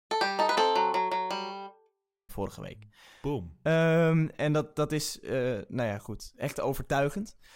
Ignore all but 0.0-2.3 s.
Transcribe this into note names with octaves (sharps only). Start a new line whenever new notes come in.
A4
G3 G4
D#4 A4
B4
C4 A4
F#3
F#3
F#3
G3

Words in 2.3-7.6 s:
vorige week. Boom. Ehm, en dat, dat is, eh, nou ja, goed, echt overtuigend.